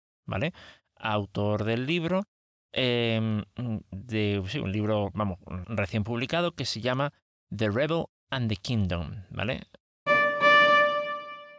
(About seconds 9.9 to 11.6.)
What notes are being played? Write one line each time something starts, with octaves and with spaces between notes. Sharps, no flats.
D5
D5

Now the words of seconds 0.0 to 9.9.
¿vale? Autor del libro, em, de un libro, vamos, recién publicado que se llama The Rebel and the Kingdom, ¿vale?